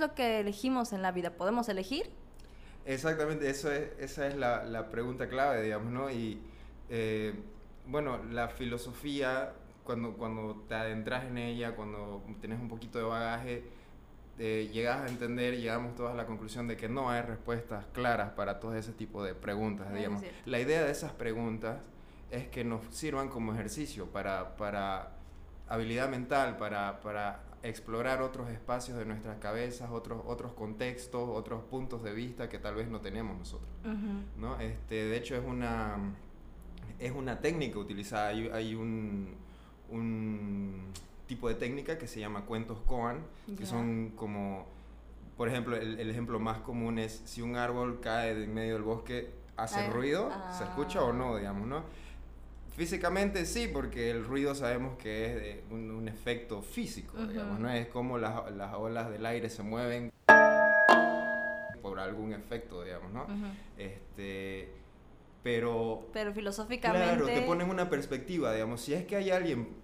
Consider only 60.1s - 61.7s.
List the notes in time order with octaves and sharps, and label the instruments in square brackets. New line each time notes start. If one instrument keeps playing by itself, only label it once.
[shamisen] D3 A3 [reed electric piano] D#5 E5 A5 [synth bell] G#6
[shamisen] E3 A#3 F4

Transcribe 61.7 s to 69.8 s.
por algún efecto, digamos, ¿no? Este, pero Pero filosóficamente... Claro, te ponen una perspectiva, digamos, si es que hay alguien